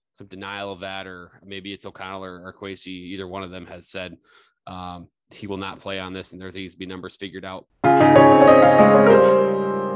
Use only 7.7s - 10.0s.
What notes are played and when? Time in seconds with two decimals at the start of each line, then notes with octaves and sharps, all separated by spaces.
7.84 C#3 F4
8.00 C#3 D#4
8.16 C#3 C#5
8.31 C4
8.42 C#5
8.47 C4 D#5
8.62 C#3 F5
8.78 G#3 D#5
8.95 C4 C#5
9.06 A#4
9.10 G3 C5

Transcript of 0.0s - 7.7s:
some denial of that, or maybe it's O'Connell or, or Kwesi. Either one of them has said um, he will not play on this, and there needs to be numbers figured out.